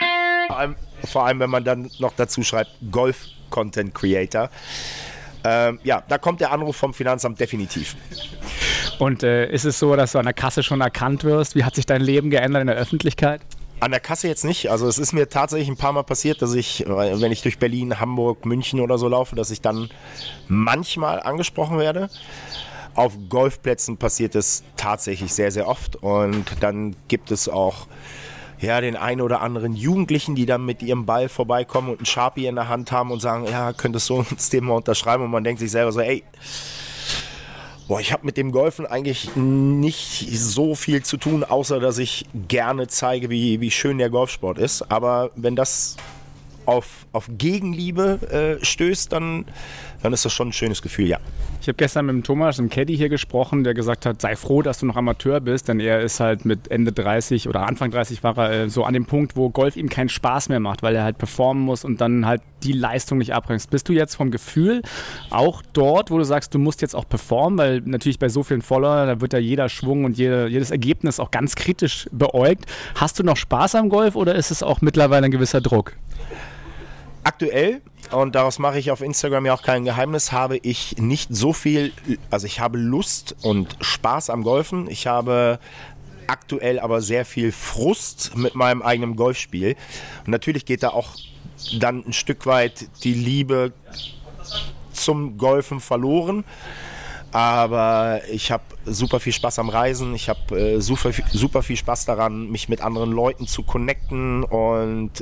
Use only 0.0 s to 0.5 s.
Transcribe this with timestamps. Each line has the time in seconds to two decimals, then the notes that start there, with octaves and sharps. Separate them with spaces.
0.01 F4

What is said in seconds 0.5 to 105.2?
vor, allem, vor allem, wenn man dann noch dazu schreibt, Golf Content Creator. Ähm, ja, da kommt der Anruf vom Finanzamt definitiv. Und äh, ist es so, dass du an der Kasse schon erkannt wirst? Wie hat sich dein Leben geändert in der Öffentlichkeit? An der Kasse jetzt nicht. Also es ist mir tatsächlich ein paar Mal passiert, dass ich, wenn ich durch Berlin, Hamburg, München oder so laufe, dass ich dann manchmal angesprochen werde. Auf Golfplätzen passiert es tatsächlich sehr, sehr oft. Und dann gibt es auch ja, den einen oder anderen Jugendlichen, die dann mit ihrem Ball vorbeikommen und einen Sharpie in der Hand haben und sagen, ja, könntest du uns den mal unterschreiben? Und man denkt sich selber so, ey, Boah, ich habe mit dem Golfen eigentlich nicht so viel zu tun, außer dass ich gerne zeige, wie, wie schön der Golfsport ist. Aber wenn das auf, auf Gegenliebe äh, stößt, dann dann ist das schon ein schönes Gefühl, ja. Ich habe gestern mit dem Thomas, einem Caddy hier gesprochen, der gesagt hat, sei froh, dass du noch Amateur bist, denn er ist halt mit Ende 30 oder Anfang 30 war er äh, so an dem Punkt, wo Golf ihm keinen Spaß mehr macht, weil er halt performen muss und dann halt die Leistung nicht abbringst. Bist du jetzt vom Gefühl auch dort, wo du sagst, du musst jetzt auch performen, weil natürlich bei so vielen Followern, da wird ja jeder Schwung und jede, jedes Ergebnis auch ganz kritisch beäugt. Hast du noch Spaß am Golf oder ist es auch mittlerweile ein gewisser Druck? Aktuell, und daraus mache ich auf Instagram ja auch kein Geheimnis, habe ich nicht so viel, also ich habe Lust und Spaß am Golfen. Ich habe aktuell aber sehr viel Frust mit meinem eigenen Golfspiel. Und natürlich geht da auch dann ein Stück weit die Liebe zum Golfen verloren. Aber ich habe super viel Spaß am Reisen. Ich habe äh, super, super viel Spaß daran, mich mit anderen Leuten zu connecten und